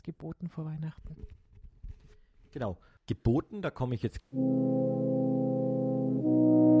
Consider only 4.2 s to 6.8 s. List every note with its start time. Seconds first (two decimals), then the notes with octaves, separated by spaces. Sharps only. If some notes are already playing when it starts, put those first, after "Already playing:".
4.33 C3 E3 G#3 C4
6.22 B2 F#3 B3 D#4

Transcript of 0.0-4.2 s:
geboten vor Weihnachten. Genau. Geboten, da komme ich jetzt